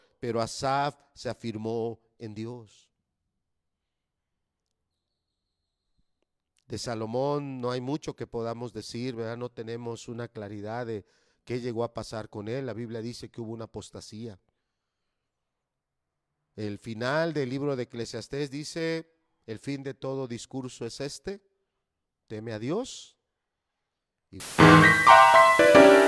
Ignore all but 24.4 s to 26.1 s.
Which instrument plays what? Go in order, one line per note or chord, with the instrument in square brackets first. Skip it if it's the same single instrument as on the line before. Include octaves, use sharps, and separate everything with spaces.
[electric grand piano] E2 G#2 D#3 E3
C#6 G6 A#6 B6
E5 F#5 G5 A#5 C6 D6
E5 C6 B6
E4 B4 D5
C#4 D4 E4 G4 A#4 D5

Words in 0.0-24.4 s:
pero Asaf se afirmó en Dios. De Salomón no hay mucho que podamos decir, ¿verdad? No tenemos una claridad de qué llegó a pasar con él. La Biblia dice que hubo una apostasía. El final del libro de Eclesiastés dice, el fin de todo discurso es este, teme a Dios y